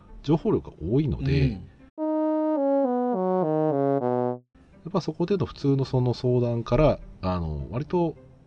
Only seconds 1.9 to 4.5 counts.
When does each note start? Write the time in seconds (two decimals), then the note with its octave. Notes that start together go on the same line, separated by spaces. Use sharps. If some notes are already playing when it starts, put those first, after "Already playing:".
1.99 D#4
2.57 C#4
2.86 B3
3.15 F#3
3.43 D#3
3.72 C#3
4.01 B2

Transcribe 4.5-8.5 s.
やっぱそこでの普通のその相談からあの割と